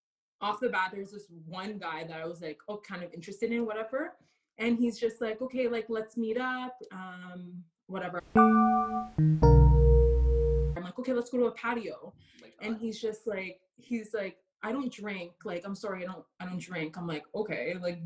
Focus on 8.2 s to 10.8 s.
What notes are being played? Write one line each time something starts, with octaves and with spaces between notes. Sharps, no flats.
A3 F#5 D6
D#3
B1 D3 A#4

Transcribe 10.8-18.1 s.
I'm like, okay, let's go to a patio Like, and he's just like he's like i don't drink like i'm sorry i don't i don't drink i'm like okay like